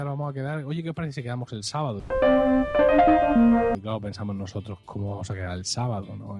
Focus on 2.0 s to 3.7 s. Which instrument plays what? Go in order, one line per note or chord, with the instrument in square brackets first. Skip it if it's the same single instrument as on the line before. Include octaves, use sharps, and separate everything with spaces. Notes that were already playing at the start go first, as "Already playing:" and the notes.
[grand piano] C5
[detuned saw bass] C4 [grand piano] D5
[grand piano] D5
[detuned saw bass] D4 [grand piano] C5
[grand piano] D#5
F5
[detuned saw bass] D#4 [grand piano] D#5
[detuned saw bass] D4
A#3